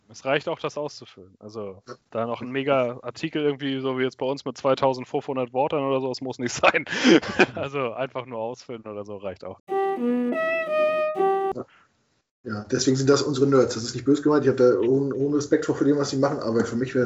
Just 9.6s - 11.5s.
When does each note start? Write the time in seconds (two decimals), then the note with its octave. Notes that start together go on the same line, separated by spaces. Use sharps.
9.70 G4
10.00 B3
10.35 E5
10.70 D#5
11.16 G4